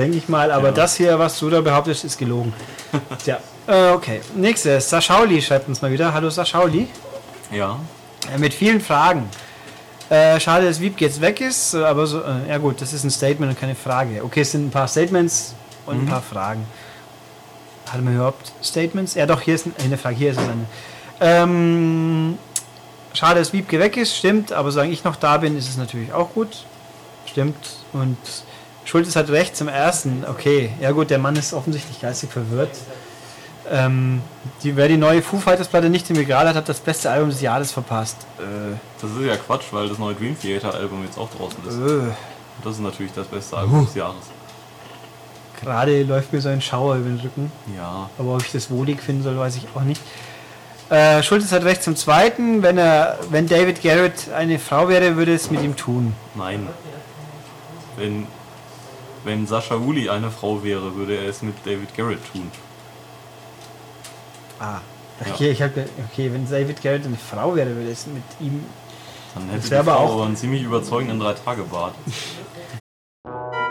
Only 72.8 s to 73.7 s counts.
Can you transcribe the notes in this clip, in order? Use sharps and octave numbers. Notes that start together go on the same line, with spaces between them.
D#2 B2
A#4 B5